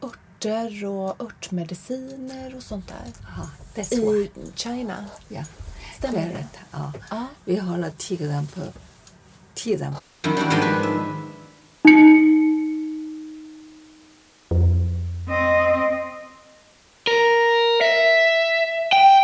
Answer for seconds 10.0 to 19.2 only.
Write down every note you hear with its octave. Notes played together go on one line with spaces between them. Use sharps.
F#2 D#3 E4
G3 D4 E4 F#4
G#2 D#3 F3 G#3 D4
B4 G#5
E5
D#4 C#7
F2
C4 D#5
A#4
E5
G5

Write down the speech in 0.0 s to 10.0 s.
örter och örtmediciner och sånt där why. i China. Ja. Stämmer det? rätt. Ja. Ja. Vi håller tiden på, tiden